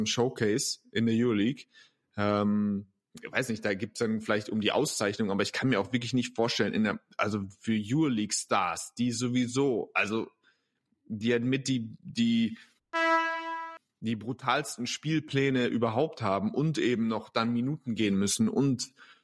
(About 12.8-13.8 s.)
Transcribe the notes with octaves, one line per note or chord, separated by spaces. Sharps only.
E4